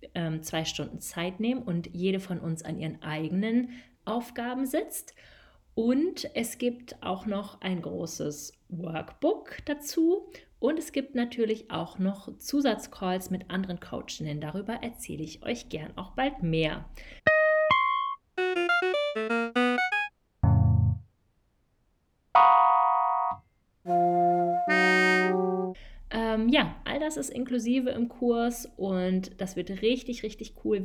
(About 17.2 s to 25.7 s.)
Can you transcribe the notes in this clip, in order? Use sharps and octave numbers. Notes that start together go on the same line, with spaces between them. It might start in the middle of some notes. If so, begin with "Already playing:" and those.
D#5
C6 C#6
F#4
F4
F5
F#4
D5
A3
A#3
B3
F#5
G#5
F2 A2 C#3
F5 F#5 A#5 B5 C#6 D#6
F3 F5
F#3 D#4
G4